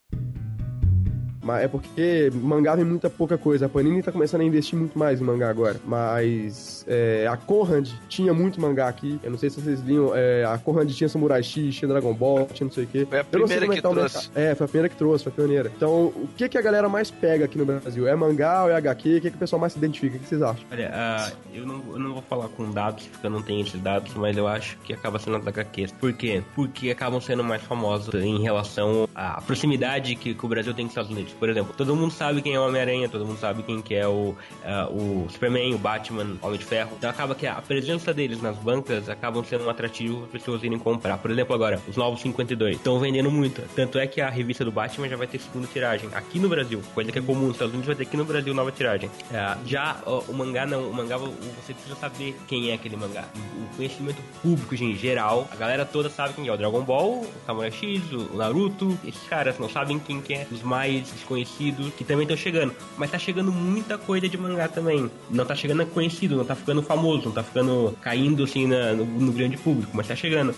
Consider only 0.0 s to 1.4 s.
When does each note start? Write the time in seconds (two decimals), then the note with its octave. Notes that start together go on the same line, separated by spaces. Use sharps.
0.13 B2
0.36 A2
0.59 B2
0.83 F#2
1.06 B2